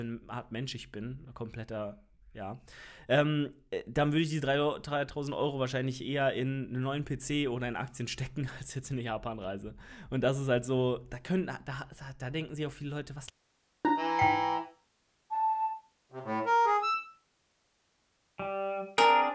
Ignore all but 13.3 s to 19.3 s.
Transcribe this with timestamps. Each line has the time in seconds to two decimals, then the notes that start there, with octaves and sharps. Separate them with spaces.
13.85 D4 A#5
13.98 E3
14.19 G#2 G5 B6
15.31 A5
16.12 C3
16.24 A2
16.46 A#4
16.65 G#4
16.83 E6
18.39 G3
18.98 C4 D4 G#4 A#4